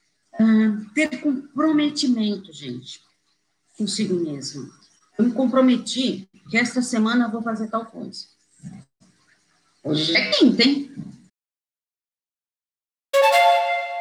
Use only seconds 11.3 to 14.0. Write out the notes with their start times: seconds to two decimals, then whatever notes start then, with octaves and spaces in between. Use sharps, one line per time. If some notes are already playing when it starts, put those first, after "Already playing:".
13.14 C#5
13.23 A5
13.32 F5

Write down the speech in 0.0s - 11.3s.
Ter comprometimento, gente, consigo mesmo. Eu me comprometi que esta semana eu vou fazer tal coisa. Hoje já é quinta, hein?